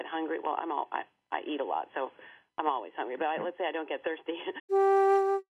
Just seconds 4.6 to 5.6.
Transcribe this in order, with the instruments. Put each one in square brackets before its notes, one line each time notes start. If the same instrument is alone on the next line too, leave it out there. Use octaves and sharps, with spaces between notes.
[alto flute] G4